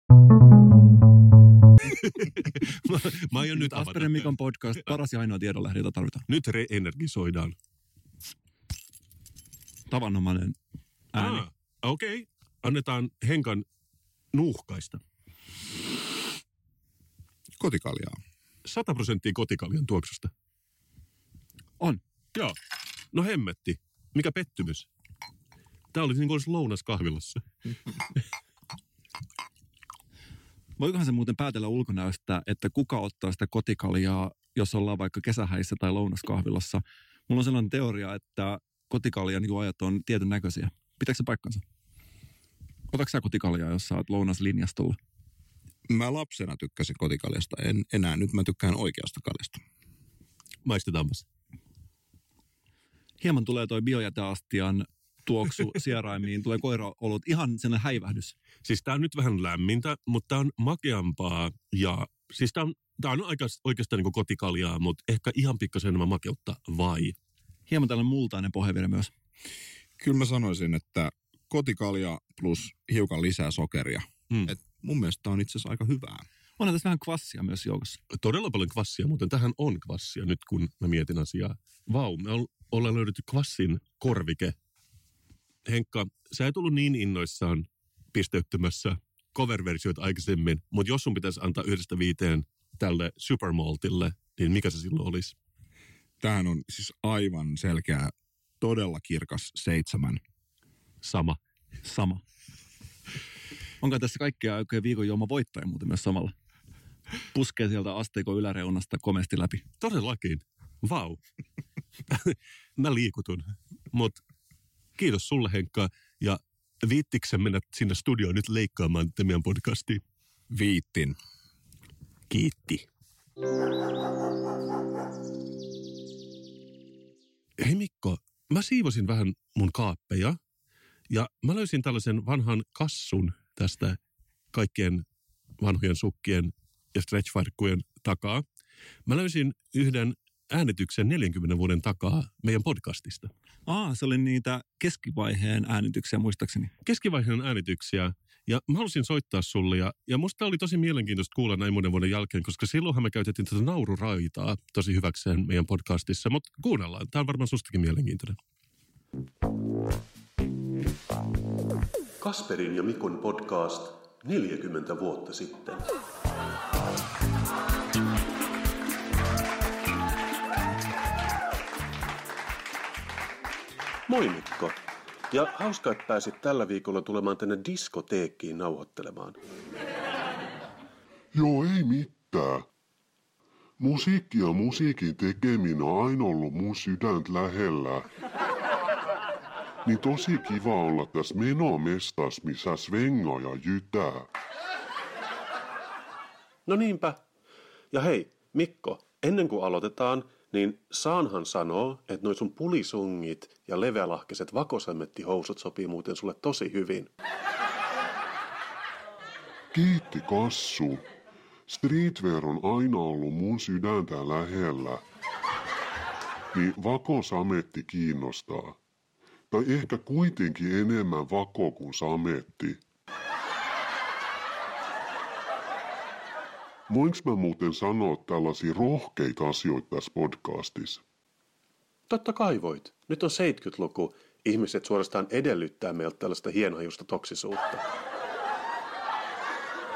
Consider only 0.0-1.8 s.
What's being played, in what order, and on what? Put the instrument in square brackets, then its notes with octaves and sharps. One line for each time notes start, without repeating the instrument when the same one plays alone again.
[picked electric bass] B2
A3
B2
G#3
A2
A2
A2
A2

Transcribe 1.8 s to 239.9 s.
mä, mä aion nyt avata. Kasperin Mikon podcast, paras ja ainoa tiedonlähde, jota tarvitaan. Nyt re-energisoidaan. Tavanomainen ääni. Ah, Okei, okay. annetaan Henkan nuuhkaista. Kotikaljaa. 100 prosenttia kotikaljan tuoksusta. On. Joo. No hemmetti. Mikä pettymys. Tämä oli niin kuin olisi lounas kahvilassa. Voikohan se muuten päätellä ulkonäöstä, että kuka ottaa sitä kotikaljaa, jos ollaan vaikka kesähäissä tai lounaskahvilassa? Mulla on sellainen teoria, että kotikaljan juojat on tietyn näköisiä. Pitääkö se paikkansa? Otatko sä kotikaljaa, jos sä oot lounaslinjastolla? Mä lapsena tykkäsin kotikaljasta, en enää. Nyt mä tykkään oikeasta kaljasta. Maistetaanpas. Hieman tulee toi biojäteastian tuoksu sieraimiin, tulee koiraolut, ihan sellainen häivähdys. Siis tää on nyt vähän lämmintä, mutta tää on makeampaa ja siis tää on, tää on aika, oikeastaan niin kuin kotikaljaa, mutta ehkä ihan pikkasen enemmän makeutta, vai? Hieman tällainen multainen pohjavire myös. Kyllä mä sanoisin, että kotikalja plus hiukan lisää sokeria. Mm. Et mun mielestä tää on itse asiassa aika hyvää. Onhan tässä vähän kvassia myös joukossa. Todella paljon kvassia, muuten tähän on kvassia nyt kun mä mietin asiaa. Vau, me ol- ollaan löydetty kvassin korvike. Henkka, sä et ollut niin innoissaan pisteyttämässä cover-versioita aikaisemmin, mutta jos sun pitäisi antaa yhdestä viiteen tälle Supermaltille, niin mikä se silloin olisi? Tämähän on siis aivan selkeä, todella kirkas seitsemän. Sama. Sama. Onko tässä kaikkia oikein viikon juoma voittaja muuten myös samalla? Puskee sieltä asteikon yläreunasta komesti läpi. Todellakin. Vau. mä liikutun. Mutta kiitos sulle Henkka. Ja viittikö mennä sinne studioon nyt leikkaamaan tätä meidän podcastia? Viittin. Kiitti. Hei Mikko, mä siivosin vähän mun kaappeja ja mä löysin tällaisen vanhan kassun tästä kaikkien vanhojen sukkien ja stretchfarkkujen takaa. Mä löysin yhden äänityksen 40 vuoden takaa meidän podcastista. Aa, se oli niitä keskivaiheen äänityksiä muistaakseni. Keskivaiheen äänityksiä ja mä halusin soittaa sulle ja, ja musta oli tosi mielenkiintoista kuulla näin monen vuoden jälkeen, koska silloinhan me käytettiin tätä naururaitaa tosi hyväkseen meidän podcastissa, mutta kuunnellaan. Tämä on varmaan sustakin mielenkiintoinen. Kasperin ja Mikon podcast 40 vuotta sitten. Moi Mikko. Ja hauska, että pääsit tällä viikolla tulemaan tänne diskoteekkiin nauhoittelemaan. Joo, ei mitään. Musiikki ja musiikin tekeminen on aina ollut mun sydäntä lähellä. Niin tosi kiva olla tässä menomestas, missä svengaa ja jytää. No niinpä. Ja hei, Mikko, ennen kuin aloitetaan, niin saanhan sanoa, että noi sun pulisungit ja leveälahkeiset vakosämettihousut sopii muuten sulle tosi hyvin. Kiitti Kassu. Streetwear on aina ollut mun sydäntä lähellä. Niin vako sametti kiinnostaa. Tai ehkä kuitenkin enemmän vako kuin sametti. Voinko mä muuten sanoa tällaisia rohkeita asioita tässä podcastissa? Totta kai voit. Nyt on 70-luku. Ihmiset suorastaan edellyttää meiltä tällaista hienohajusta toksisuutta.